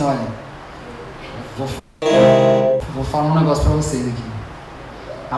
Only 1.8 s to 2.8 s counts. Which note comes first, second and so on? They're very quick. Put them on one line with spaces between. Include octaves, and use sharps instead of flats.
D#3 E4 G#3 C3